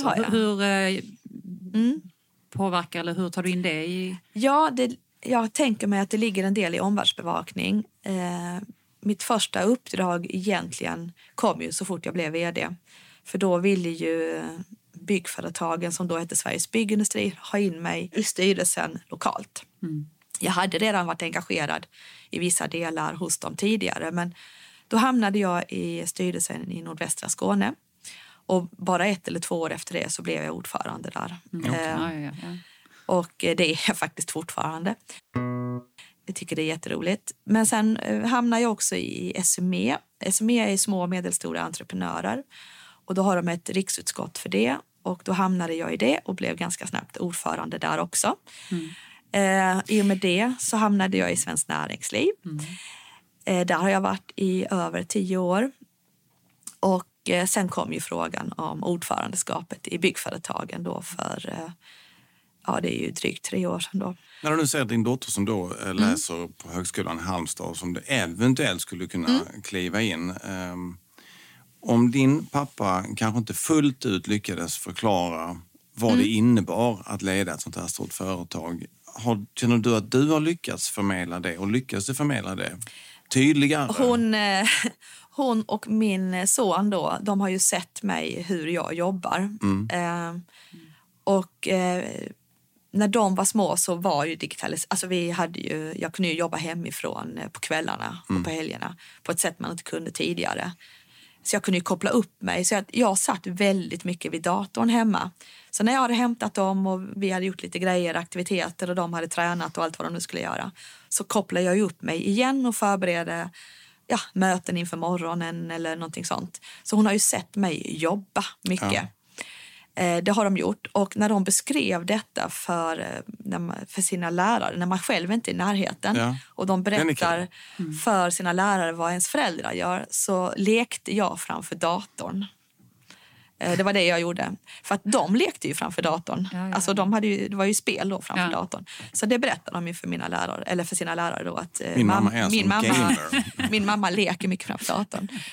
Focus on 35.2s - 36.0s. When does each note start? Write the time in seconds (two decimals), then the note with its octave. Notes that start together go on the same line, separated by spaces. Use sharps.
35.36 B2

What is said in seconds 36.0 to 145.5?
Jag tycker det är jätteroligt. Men sen eh, hamnar jag också i SME. SME är små och medelstora entreprenörer och då har de ett riksutskott för det och då hamnade jag i det och blev ganska snabbt ordförande där också. Eh, I och med det så hamnade jag i Svenskt Näringsliv. Eh, där har jag varit i över tio år. Och eh, sen kom ju frågan om ordförandeskapet i byggföretagen då för, eh, ja det är ju drygt tre år sedan då. När du nu ser din dotter som då eh, läser på Högskolan i Halmstad som du eventuellt skulle kunna kliva in. ehm, om din pappa kanske inte fullt ut lyckades förklara vad det innebar att leda ett sånt här stort företag. Har, känner du att du har lyckats förmedla det och lyckas du förmedla det tydligare? Hon, eh, hon och min son då, de har ju sett mig hur jag jobbar. Eh, och eh, när de var små så var ju digitalis- alltså vi hade ju, jag kunde ju jobba hemifrån eh, på kvällarna och på helgerna på ett sätt man inte kunde tidigare. Så jag kunde ju koppla upp mig. Så jag, jag satt väldigt mycket vid datorn hemma. Så när jag hade hämtat dem och vi hade gjort lite grejer, aktiviteter och de hade tränat och allt vad de nu skulle göra. Så kopplade jag ju upp mig igen och förberedde ja, möten inför morgonen eller någonting sånt. Så hon har ju sett mig jobba mycket. Ja. Det har de gjort och när de beskrev detta för, eh, för sina lärare, när man själv inte är i närheten Ja. och de berättar för sina lärare vad ens föräldrar gör så lekte jag framför datorn. Eh, Det var det jag gjorde. För att de lekte ju framför datorn. Ja, ja, Alltså de hade ju, det var ju spel då framför Ja. datorn. Så det berättade de ju för mina lärare, eller för sina lärare då att eh, Min mamma mam- är en min mamma, min mamma leker mycket framför datorn.